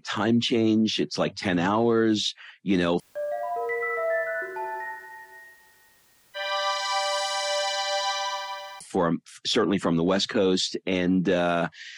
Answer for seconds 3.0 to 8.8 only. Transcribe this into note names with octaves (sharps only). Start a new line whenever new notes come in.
D5
F5
B5
A#4
B6
E6
E5
A6
F#6
F#4
A5
A#6
D5 G5 B5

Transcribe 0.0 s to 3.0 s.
time change. It's like 10 hours, you know,